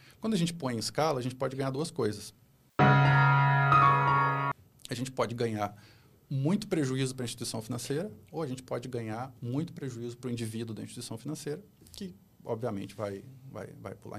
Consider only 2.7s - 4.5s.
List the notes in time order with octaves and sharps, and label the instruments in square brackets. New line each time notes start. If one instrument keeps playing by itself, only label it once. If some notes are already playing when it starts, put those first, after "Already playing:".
[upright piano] C#3 G#3 F#5
A#5
D#6
C#6
A#5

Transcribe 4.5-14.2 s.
A gente pode ganhar muito prejuízo para a instituição financeira ou a gente pode ganhar muito prejuízo para o indivíduo da instituição financeira, que obviamente vai, vai, vai pular.